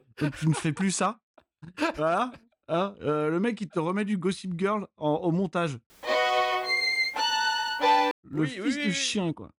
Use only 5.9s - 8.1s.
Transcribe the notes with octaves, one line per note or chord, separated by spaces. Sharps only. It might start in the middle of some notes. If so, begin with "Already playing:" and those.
F#4 B4 D#5
C7
A5 A#5 F#6
D4 B4 G5 A5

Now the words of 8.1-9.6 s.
Le Oui, fils oui, du oui, chien, quoi.